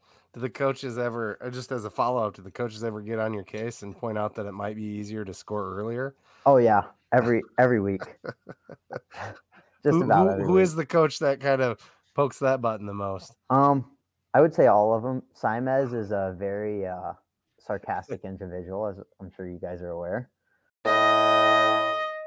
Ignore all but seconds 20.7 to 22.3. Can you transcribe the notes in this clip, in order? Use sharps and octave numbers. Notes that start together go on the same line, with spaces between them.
A2 D#5